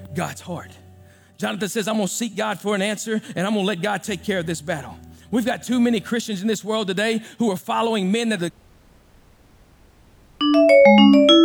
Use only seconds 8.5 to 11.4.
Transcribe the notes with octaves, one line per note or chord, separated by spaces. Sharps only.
D4
E5
C#5
G#3
C#4
D5
E4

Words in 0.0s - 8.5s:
God's heart. Jonathan says, I'm going to seek God for an answer and I'm going to let God take care of this battle. We've got too many Christians in this world today who are following men that the